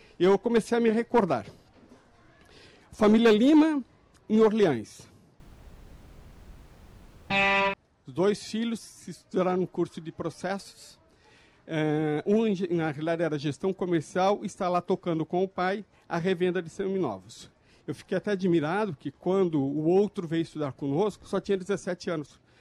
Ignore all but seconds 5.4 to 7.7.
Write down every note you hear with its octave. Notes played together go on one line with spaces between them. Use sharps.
G3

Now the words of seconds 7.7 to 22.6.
Os dois filhos se estudaram no curso de processos. Eh, um, na realidade, era gestão comercial, está lá tocando com o pai a revenda de seminovos. Eu fiquei até admirado que quando o outro veio estudar conosco, só tinha 17 anos.